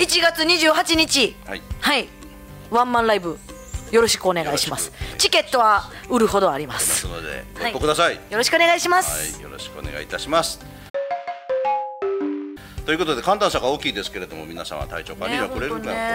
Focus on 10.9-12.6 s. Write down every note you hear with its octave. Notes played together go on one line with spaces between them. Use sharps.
C#5
F5
F5
C5
G#5
G4
D4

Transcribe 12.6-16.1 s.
ということで寒暖差が大きいですけれども皆様体調管理にはくれるかご注